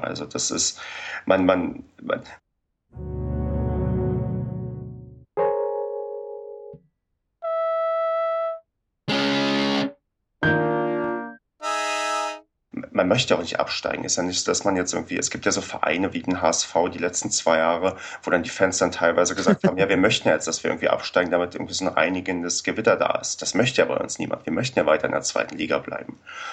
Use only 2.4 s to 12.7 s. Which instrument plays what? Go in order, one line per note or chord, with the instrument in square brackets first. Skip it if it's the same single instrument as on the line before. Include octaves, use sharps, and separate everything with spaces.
[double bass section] G#1 D2 B2 F#3
[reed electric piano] G#4 A#4 C5 C#5 G#5 A#5
[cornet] E5
[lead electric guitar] G#3 C#4
[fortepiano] D#3 [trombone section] A#3 D4 [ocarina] F4 [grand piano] G6
[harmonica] D#4 G#4 E5